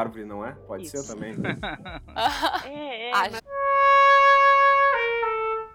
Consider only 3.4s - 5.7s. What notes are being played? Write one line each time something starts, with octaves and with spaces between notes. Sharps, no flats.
C#5
A#4
A4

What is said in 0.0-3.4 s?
árvore, não é? Pode Isso. ser também. é, é. Ah, mas,